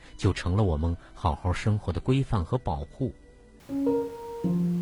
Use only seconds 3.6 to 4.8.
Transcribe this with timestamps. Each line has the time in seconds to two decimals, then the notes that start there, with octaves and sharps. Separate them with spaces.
3.69 C#4
3.86 A#4
4.44 F3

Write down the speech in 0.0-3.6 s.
就成了我们好好生活的规范和保护。